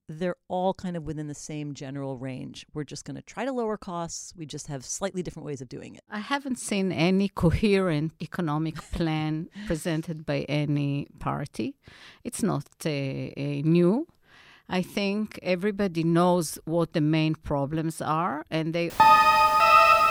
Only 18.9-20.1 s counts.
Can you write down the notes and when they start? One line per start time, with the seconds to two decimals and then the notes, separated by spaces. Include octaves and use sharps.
19.00 D#5 A5
19.60 D#5 E5